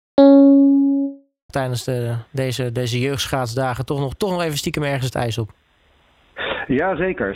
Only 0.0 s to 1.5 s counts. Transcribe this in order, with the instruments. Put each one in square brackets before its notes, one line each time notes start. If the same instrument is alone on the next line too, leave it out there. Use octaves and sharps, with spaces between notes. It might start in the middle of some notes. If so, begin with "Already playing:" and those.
[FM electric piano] C#4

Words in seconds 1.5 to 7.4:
tijdens de, deze, deze jeugdschaatsdagen toch nog, toch nog even stiekem ergens het ijs op? Ja, zeker.